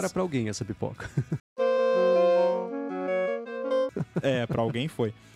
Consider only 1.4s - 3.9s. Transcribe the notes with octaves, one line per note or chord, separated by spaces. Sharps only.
A#3 C5
A#3
F#3
F4
F#3
A#3
C#4
F#3
A#3 C#5
A#3
A#3 C5
C#4
C5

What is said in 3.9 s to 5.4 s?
É, pra alguém foi.